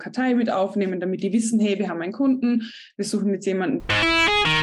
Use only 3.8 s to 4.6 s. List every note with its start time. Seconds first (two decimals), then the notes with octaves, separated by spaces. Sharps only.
3.90 G#2
4.03 E4
4.28 G#4
4.46 D#3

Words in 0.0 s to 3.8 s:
Kartei mit aufnehmen, damit die wissen, hey, wir haben einen Kunden, wir suchen jetzt jemanden,